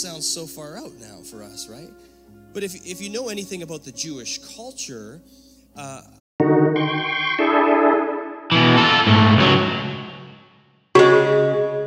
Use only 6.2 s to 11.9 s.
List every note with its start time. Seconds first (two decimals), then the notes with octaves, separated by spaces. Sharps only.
6.40 D3 D#3 D#4 F#4
6.76 G5 C6 C#6
7.39 D4 E4 G#4 A4
8.52 B2 E3
8.77 F4 A4
9.07 G#2 A3
9.37 C#2 F#3
10.95 C#3 G#3 F#4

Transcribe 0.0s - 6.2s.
sounds so far out now for us, right? But if, if you know anything about the Jewish culture, uh,